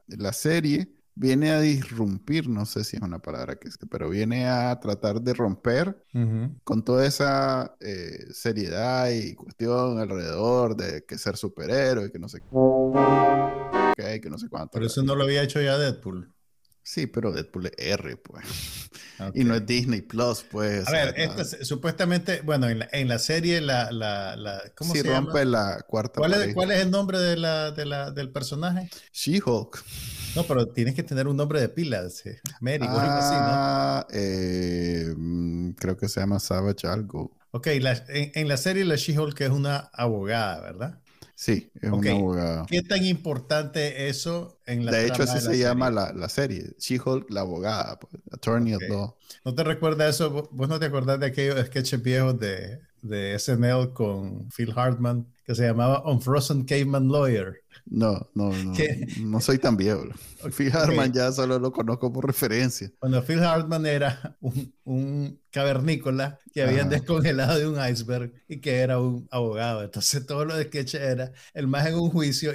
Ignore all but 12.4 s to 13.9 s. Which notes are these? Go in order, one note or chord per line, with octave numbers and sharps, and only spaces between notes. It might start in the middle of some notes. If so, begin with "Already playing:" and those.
C3
C#3 A#3 D#4 G4
G3 B3 D#4 F#4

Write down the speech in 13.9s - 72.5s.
qué, que no sé cuánto. Pero eso no lo había hecho ya Deadpool. Sí, pero Deadpool es R, pues. Y no es Disney Plus, pues. A ver, esta, supuestamente, bueno, en la, en la serie, la, la, la ¿cómo sí, se rompe la cuarta ¿Cuál es, ¿Cuál es, el nombre de la, de la, del personaje? She-Hulk. No, pero tienes que tener un nombre de pilas. Mary, ah, algo así, ¿no? Ah, eh, mm, creo que se llama Savage algo. Ok, la, en, en, la serie la She-Hulk es una abogada, ¿verdad? Sí, es un abogado. ¿Qué tan importante eso en la De hecho, así se llama la, la, serie. She-Hulk, la abogada, pues, Attorney of Law. ¿No te recuerdas eso? ¿Vos no te acordás de aquellos sketches viejos de, de SNL con Phil Hartman que se llamaba Unfrozen Caveman Lawyer? No, no, no. No soy tan viejo. Phil Hartman ya solo lo conozco por referencia. Cuando Phil Hartman era un, un cavernícola que habían descongelado de un iceberg y que era un abogado. Entonces todo lo de sketch era el más en un juicio